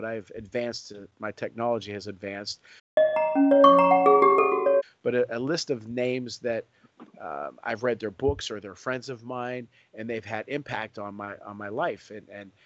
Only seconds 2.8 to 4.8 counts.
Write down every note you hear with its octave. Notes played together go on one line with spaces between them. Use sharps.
D#5
A#5
C#4
C#5
C#6
A#5
F#5
G#4
G4
A4
F#4
C#5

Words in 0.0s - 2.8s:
I've advanced. Uh, my technology has advanced,